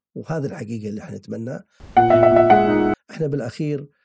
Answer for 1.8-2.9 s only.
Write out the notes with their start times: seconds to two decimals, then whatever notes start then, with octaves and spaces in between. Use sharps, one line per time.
1.97 A#2 F#5
2.10 A#2 E5
2.23 E5
2.31 A#2
2.36 E5
2.50 G#3 F#5
2.67 D#4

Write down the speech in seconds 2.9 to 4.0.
إحنا بالأخير